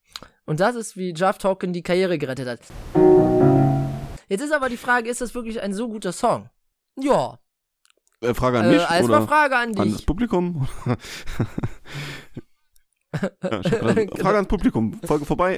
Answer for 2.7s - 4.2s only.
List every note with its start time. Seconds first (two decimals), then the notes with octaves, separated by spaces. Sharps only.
2.95 D#3 F#3
3.17 B2 D#3
3.40 A2 C#3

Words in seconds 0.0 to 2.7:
Und das ist, wie Jeff Talkin die Karriere gerettet hat.